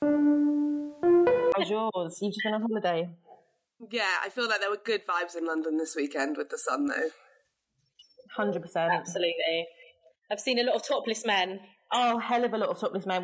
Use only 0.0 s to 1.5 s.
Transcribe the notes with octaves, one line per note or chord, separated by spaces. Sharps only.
D4
F4
B4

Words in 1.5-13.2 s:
How's yours? You've just been on holiday. Yeah, I feel like there were good vibes in London this weekend with the sun though. Hundred percent, absolutely. I've seen a lot of topless men. Oh, hell of a lot of topless men.